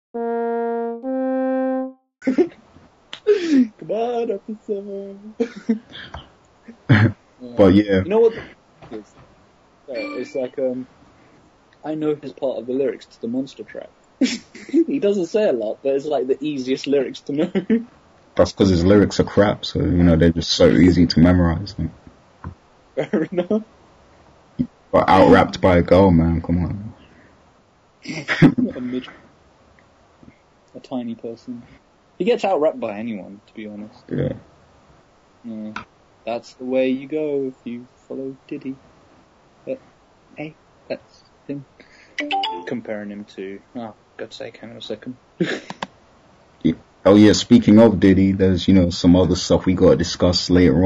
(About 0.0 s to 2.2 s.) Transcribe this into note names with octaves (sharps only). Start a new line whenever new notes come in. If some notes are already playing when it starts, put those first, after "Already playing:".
A#3
C4